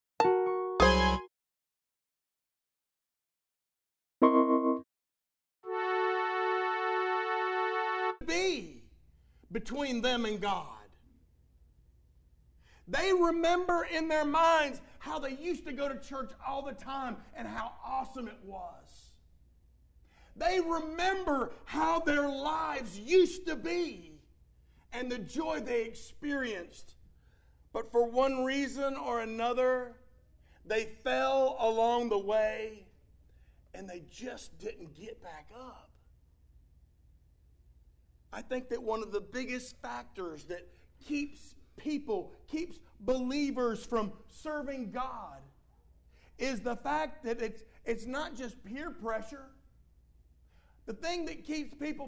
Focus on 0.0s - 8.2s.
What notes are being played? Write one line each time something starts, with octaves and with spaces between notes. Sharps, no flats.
F#4 A#4 A5
C#6
C2 F#3 G#4 C5 G#5 B5 C6
C4 E4 A#4 D#5 C6 C#6
F#4 A4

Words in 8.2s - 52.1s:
be between them and God. They remember in their minds how they used to go to church all the time and how awesome it was. They remember how their lives used to be and the joy they experienced but for one reason or another, they fell along the way and they just didn't get back up. I think that one of the biggest factors that keeps people, keeps believers from serving God is the fact that it's, it's not just peer pressure. The thing that keeps people